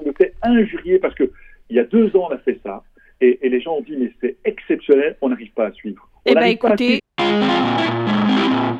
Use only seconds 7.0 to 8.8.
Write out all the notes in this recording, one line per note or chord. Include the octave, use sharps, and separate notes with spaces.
G#3 F4
C4
F4
A#2
E4
A#2
G#3
C4
E4 G4
A#2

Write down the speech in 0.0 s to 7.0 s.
me fais injurier parce que il y a deux ans on a fait ça et, les gens ont dit mais c'est exceptionnel, on n'arrive pas à suivre. On eh ben, écoutez...